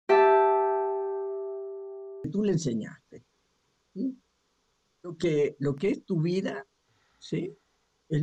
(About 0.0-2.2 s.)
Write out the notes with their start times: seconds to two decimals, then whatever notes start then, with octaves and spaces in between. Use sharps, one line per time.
0.09 G4 E5 A5